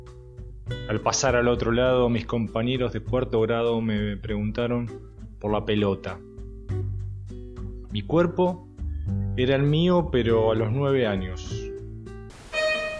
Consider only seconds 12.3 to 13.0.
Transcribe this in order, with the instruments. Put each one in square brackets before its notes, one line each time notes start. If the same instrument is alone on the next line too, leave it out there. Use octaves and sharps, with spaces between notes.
[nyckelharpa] D#5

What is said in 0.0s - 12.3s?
Al pasar al otro lado, mis compañeros de cuarto grado me preguntaron por la pelota. Mi cuerpo era el mío, pero a los nueve años,